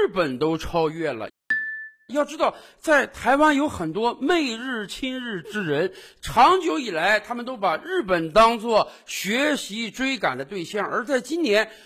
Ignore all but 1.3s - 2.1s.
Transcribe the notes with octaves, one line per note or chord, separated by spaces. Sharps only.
A6